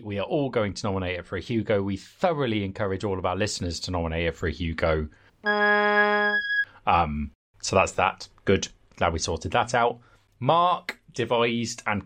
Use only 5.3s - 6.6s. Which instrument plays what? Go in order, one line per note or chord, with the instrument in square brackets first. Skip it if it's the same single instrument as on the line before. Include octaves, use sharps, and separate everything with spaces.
[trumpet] G#3 [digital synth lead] G#6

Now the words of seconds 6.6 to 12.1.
Um, so that's that. Good. Glad we sorted that out. Mark devised and